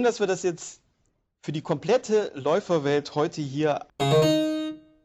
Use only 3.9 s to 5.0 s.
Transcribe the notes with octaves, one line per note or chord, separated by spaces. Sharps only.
C#3
D#3
D#4